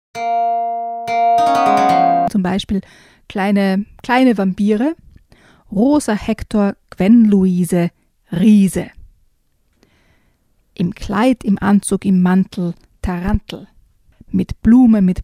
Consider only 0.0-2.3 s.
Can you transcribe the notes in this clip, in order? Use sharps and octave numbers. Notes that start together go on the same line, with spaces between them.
A#3
A#3
D#4
C#4
B3
G#3
F#3
F3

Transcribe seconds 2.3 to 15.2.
zum Beispiel kleine, kleine Vampire, Rosa Hector Gwen Luise Riese. Im Kleid, im Anzug, im Mantel Tarantel. Mit Blume, mit